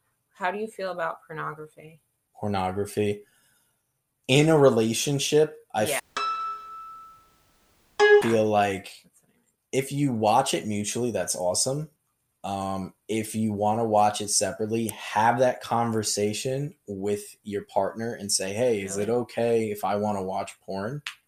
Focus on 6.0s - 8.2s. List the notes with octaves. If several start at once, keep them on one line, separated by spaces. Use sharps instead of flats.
E6
G#4